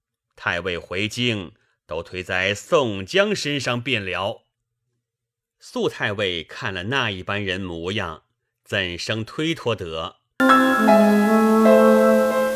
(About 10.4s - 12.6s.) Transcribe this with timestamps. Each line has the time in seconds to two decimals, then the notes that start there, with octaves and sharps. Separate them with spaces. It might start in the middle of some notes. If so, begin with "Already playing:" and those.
Already playing: C4 F6 A6
10.49 E6 G#6
10.77 A3
10.87 G#3 E5 G#5
11.26 A3
11.65 C5 E5
12.31 C5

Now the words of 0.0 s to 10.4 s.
：“太尉回京，都推在宋江身上便了。”肃太尉看了那一般人模样。怎生推脱得？